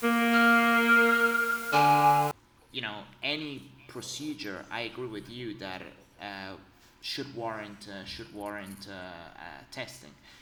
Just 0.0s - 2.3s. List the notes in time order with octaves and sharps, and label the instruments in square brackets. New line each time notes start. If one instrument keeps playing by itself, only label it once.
[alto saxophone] A#3
[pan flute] F6
[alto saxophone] D3 [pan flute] G#5